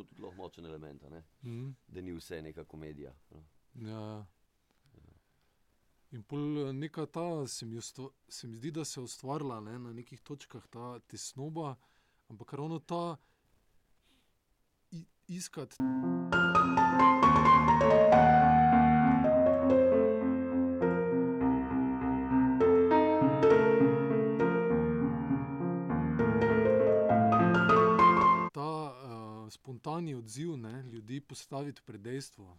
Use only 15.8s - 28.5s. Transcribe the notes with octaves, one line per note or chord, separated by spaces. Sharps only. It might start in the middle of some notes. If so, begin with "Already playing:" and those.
Already playing: C3
F3
F3 F6
D#6
C3
A5
C4
C6
D#2 C#6
C#6
C6
D#2
A#5
A3 C#5
D#5
D#2 F#5
D#2
D#2
F2
D#5
F2
C#5
F2
C5
A3
F2
F2
F3 A#4
C3
C2
C2
C2
C3
F2 A4
D#4
C#3
A4
A3 A#4
C#3
A3
F3 A#4
D#2
C#3
C#3
F3
D#2
A2 A#4
A#4
A3
C5
A3
D#5
A2 F5
D#6
F3
F6
A3 D#6
C#6
F3 C6
C#6
C6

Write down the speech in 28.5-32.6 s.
ta uh, spontani odziv ne, ljudi, postaviti pred dejstvo,